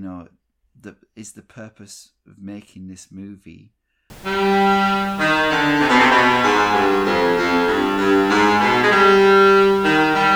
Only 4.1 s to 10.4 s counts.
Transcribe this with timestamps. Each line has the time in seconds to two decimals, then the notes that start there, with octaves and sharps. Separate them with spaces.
4.25 G3
5.19 D#3
5.50 D3
5.80 C3
5.90 B2
5.99 C3
6.11 B2
6.43 G#2
6.74 G2
7.05 F2
7.36 F2
7.67 G2
7.98 G2
8.29 G#2
8.60 B2
8.83 G#3
8.91 G3
9.84 D#3
10.15 G3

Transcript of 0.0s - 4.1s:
know, the is the purpose of making this movie